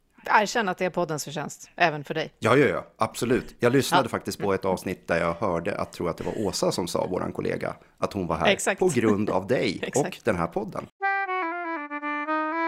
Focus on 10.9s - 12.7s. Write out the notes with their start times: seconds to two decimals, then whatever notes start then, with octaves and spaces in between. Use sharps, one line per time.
11.01 G4
11.27 F#4
11.42 E4
11.52 F4
11.64 E4
11.76 D4
11.89 D4
12.01 D4
12.26 D#4
12.52 E4